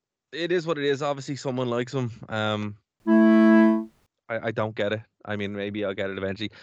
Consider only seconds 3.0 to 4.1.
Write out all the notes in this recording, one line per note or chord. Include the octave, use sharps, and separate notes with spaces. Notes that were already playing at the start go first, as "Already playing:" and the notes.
A3 E4